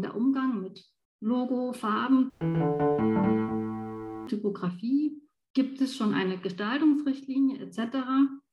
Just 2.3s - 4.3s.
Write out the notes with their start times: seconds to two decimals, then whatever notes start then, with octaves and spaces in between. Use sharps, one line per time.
2.41 E3
2.55 E3
2.60 D3
2.80 D3
2.98 A2
3.16 G2
3.24 A2
3.49 A2